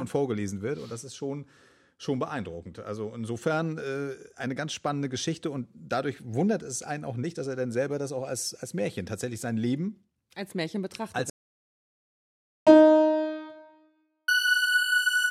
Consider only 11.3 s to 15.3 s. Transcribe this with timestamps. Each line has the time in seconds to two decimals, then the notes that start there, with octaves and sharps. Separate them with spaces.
12.67 D#4
14.28 F#6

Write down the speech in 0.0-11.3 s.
und vorgelesen wird. Und das ist schon, schon beeindruckend. Also insofern äh, eine ganz spannende Geschichte und dadurch wundert es einen auch nicht, dass er dann selber das auch als, als Märchen, tatsächlich sein Leben Als Märchen betrachtet als.